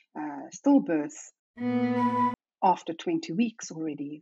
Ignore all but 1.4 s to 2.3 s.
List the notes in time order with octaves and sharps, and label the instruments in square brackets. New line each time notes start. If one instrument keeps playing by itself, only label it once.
[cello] A#2 B3
[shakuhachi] B5